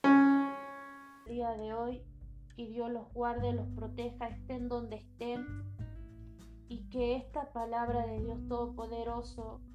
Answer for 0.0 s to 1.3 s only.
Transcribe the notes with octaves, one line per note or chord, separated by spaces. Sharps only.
C#4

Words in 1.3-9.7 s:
día de hoy. Que Dios los guarde, los proteja, estén donde estén. Y que esta palabra de Dios Todopoderoso